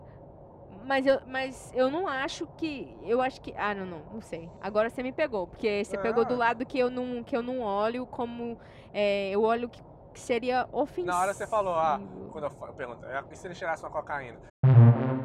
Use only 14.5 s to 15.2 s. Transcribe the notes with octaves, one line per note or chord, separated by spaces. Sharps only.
C3
A#2
C3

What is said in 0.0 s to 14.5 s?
Mas eu, mas eu não acho que. Eu acho que. Ah, não, não, não sei. Agora você me pegou. Porque você Ah. pegou do lado que eu não, que eu não olho como. é, eu olho que, que seria ofensivo. Na hora você falou, ah, quando eu, eu pergunto, "É, e se ele cheirasse uma cocaína?